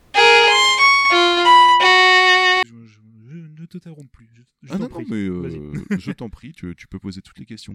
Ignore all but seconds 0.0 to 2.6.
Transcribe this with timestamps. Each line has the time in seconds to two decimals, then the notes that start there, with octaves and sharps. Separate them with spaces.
0.15 G#4 A#4
0.49 C6
0.80 C#6
1.11 F4
1.45 B5
1.81 F#4